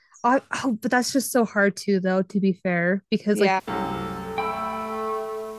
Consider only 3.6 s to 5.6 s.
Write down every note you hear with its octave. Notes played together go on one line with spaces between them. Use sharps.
C2 F#2 A4
A3 G5 B5 E6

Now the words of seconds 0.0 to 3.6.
I, oh, but that's just so hard too, though. To be fair, because like Yeah.